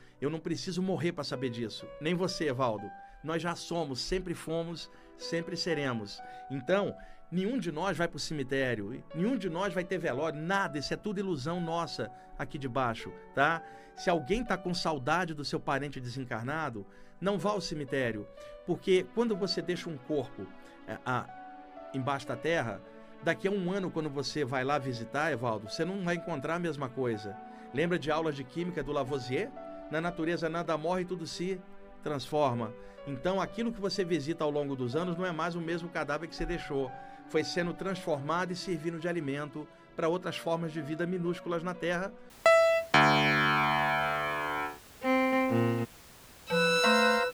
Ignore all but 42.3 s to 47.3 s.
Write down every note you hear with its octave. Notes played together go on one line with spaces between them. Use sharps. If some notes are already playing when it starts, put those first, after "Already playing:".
E5
D2
C4
A#2
F3 B4 E6
A3 C5 F5 A#5